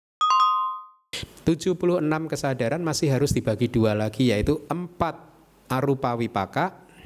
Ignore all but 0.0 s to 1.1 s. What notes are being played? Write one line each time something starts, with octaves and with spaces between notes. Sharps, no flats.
D#6
C6
D#6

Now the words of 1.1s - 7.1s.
76 kesadaran masih harus dibagi dua lagi yaitu 4 arupa wipaka